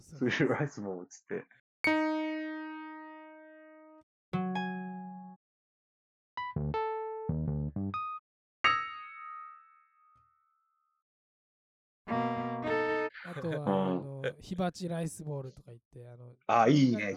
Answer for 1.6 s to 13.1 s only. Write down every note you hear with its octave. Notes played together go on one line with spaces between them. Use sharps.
D#4 C#7
F#3
G#5
B5
D2
A4
D#2
D2
G2
D#6
D#6 E6 G#6 A#6 C#7 F7
B2 A#3
D#4 A4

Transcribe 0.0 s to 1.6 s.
そう寿司ライスボールっつって。